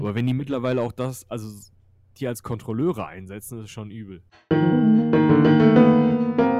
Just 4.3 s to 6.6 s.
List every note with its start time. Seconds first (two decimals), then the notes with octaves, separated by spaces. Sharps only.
4.51 D#3 F3
4.62 F3
4.72 B3
4.82 A3
4.98 A#3
5.13 D#3
5.29 D3
5.45 D#3
5.60 A3
5.76 A#3 B3
6.38 A#3 C4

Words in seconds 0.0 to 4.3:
Aber wenn die mittlerweile auch das, also die als Kontrolleure einsetzen, das ist schon übel.